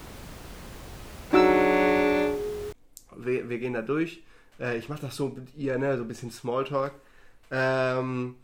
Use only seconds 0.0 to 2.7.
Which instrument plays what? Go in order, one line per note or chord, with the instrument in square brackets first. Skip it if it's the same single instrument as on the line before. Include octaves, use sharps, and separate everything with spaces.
[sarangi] F#3 [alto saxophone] D4 [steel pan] D#4 F#4 E6 [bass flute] G#4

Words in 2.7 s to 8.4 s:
wir, wir gehen da durch. Äh, ich mache das so mit ihr, ne, so ein bisschen Smalltalk. Ähm,